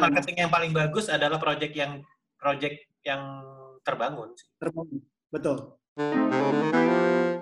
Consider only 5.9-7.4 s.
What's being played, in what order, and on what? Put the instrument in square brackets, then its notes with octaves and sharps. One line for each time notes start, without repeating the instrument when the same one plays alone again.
[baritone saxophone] D3
[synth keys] A3 C4 D#4
[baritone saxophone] C3
C#3
D3
D#3
[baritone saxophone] E3 [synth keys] B3 E4 G4
[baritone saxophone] F3